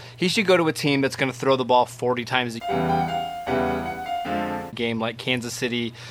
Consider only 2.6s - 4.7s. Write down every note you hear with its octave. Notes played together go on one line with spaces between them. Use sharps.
F5
E2 C#3 E3 G3 F#5
G5
F#5
F5
E2 C#3 E3 G3 F#5
F#5
F#5
F5
F2 D3 F3 G#3 F5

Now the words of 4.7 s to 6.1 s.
game, like Kansas City,